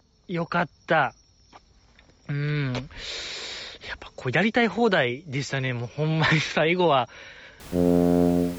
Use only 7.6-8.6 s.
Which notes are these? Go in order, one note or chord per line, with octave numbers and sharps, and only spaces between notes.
F2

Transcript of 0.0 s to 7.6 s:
よかった。うーん。やっぱこうやりたい放題でしたね。もうほんまに最後は、